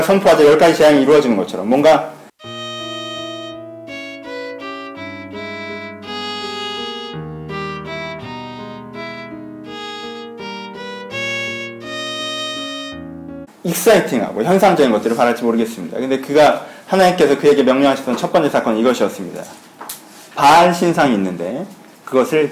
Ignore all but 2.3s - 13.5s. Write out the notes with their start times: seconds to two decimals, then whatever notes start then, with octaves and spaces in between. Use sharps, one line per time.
2.44 A#2 D#5
2.80 E4
3.16 E4
3.52 E4
3.88 C#4 C#5
4.24 C#4 B4
4.60 C#4 G4
4.96 G2 E4
5.33 G#3 E4
5.69 G#3
6.05 B3 G#4
6.41 G4
6.77 A#3
7.13 D#2
7.49 G3 G4
7.86 G3 E4
8.22 B2 D#4
8.58 G#3
8.94 G#3 E4
9.31 D#4
9.67 A#3 G#4
10.03 A#3
10.39 G3 A#4
10.75 G3 B4
11.11 A#2 C#5
11.48 A#2
11.83 C#4 D#5
12.20 C#4
12.56 C#4
12.92 E2
13.28 C#4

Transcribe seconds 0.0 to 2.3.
선포하자 열 가지 재앙이 이루어지는 것처럼 뭔가